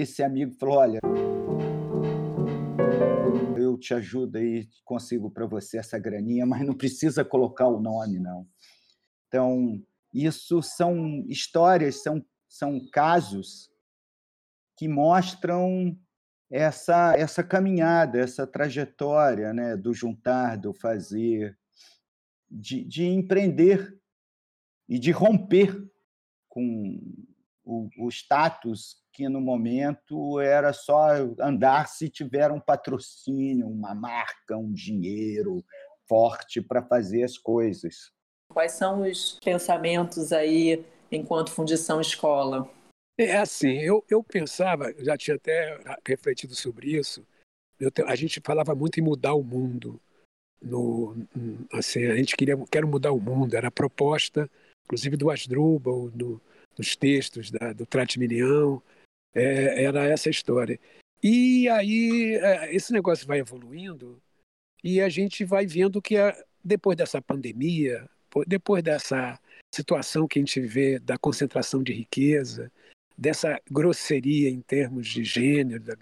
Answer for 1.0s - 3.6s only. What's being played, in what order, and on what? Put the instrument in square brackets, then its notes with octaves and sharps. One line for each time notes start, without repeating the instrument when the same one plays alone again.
[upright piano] A2 F#3 A3 F4 G4
D#3 F#3 A3
D#3 F#3 A3
D3 F#3 A#3
C3 F3 A#3 B4 C#5
C5 D5
B2 G3 A#3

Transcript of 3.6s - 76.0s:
eu te ajudo aí, consigo para você essa graninha, mas não precisa colocar o nome, não. Então, isso são histórias, são, são casos que mostram essa, essa caminhada, essa trajetória né, do juntar, do fazer, de, de empreender e de romper com o, o status que no momento era só andar se tiver um patrocínio, uma marca, um dinheiro forte para fazer as coisas. Quais são os pensamentos aí enquanto Fundição Escola? É assim, eu, eu pensava, já tinha até refletido sobre isso, eu, a gente falava muito em mudar o mundo. No, assim, a gente queria quero mudar o mundo, era a proposta, inclusive do Asdrubal, do, dos textos da, do Tratiminião, é, era essa história. E aí é, esse negócio vai evoluindo e a gente vai vendo que é, depois dessa pandemia, depois dessa situação que a gente vê da concentração de riqueza, dessa grosseria em termos de gênero,